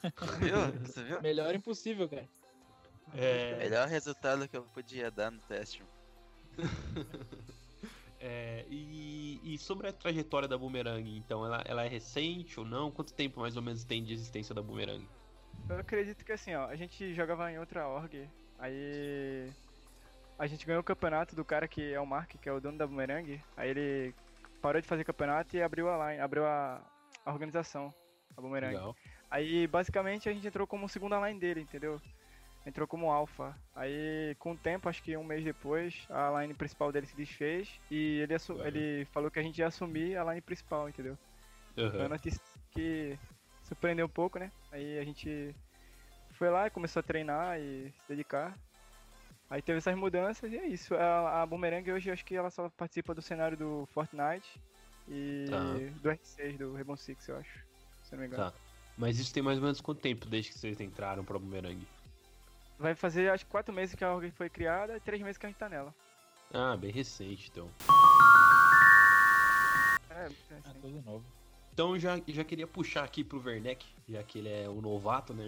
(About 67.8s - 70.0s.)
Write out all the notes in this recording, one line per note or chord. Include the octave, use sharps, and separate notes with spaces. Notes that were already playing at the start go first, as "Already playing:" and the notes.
C#6
D6
F6
F#6
G6
A6
A#6
A#6